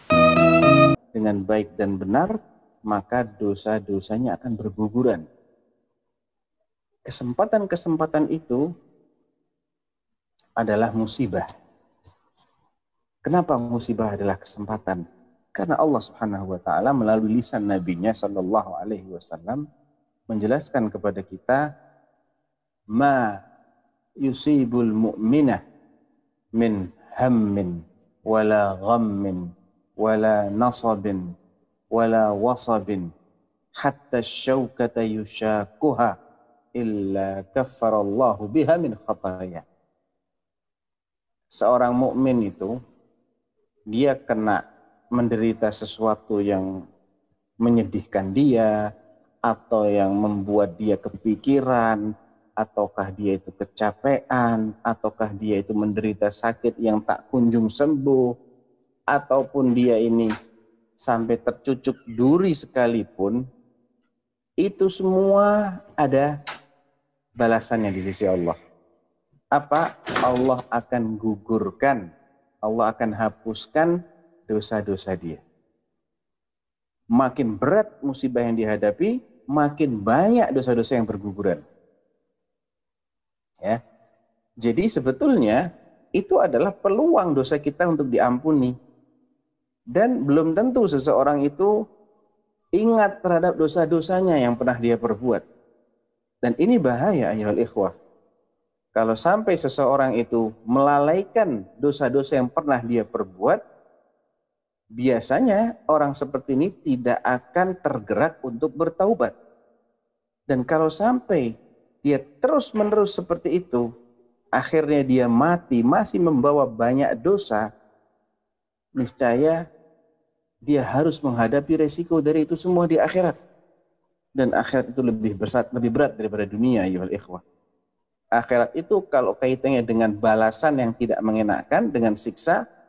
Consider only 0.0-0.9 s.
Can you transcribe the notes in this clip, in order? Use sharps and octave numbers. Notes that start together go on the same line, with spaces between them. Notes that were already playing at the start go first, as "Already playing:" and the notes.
E2 D#5
E3 E5
C#3 D#5